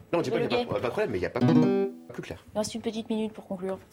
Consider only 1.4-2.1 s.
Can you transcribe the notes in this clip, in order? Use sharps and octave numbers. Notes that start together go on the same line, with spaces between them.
B2
E3
D#3
G3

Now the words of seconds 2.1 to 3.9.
plus clair. Il reste une petite minute pour conclure.